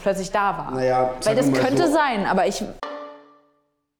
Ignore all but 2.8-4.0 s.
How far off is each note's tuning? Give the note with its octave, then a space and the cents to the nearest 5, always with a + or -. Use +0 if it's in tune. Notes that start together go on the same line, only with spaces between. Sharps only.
D3 -25 D5 +0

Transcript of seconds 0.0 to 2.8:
plötzlich da war. Naja, Weil das könnte so. sein, aber ich